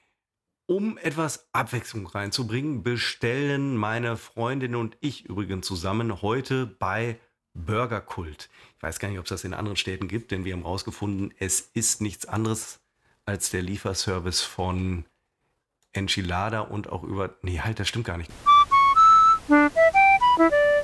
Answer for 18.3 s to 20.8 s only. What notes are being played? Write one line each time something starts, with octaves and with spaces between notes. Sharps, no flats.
D6
C#6
E6
D4
E5
G5
B5
E4
D5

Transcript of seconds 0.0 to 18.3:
Um etwas Abwechslung reinzubringen, bestellen meine Freundin und ich übrigens zusammen heute bei Burgerkult. Ich weiß gar nicht, ob es das in anderen Städten gibt, denn wir haben rausgefunden, es ist nichts anderes als der Lieferservice von Enchilada und auch über. Nee, halt, das stimmt gar nicht.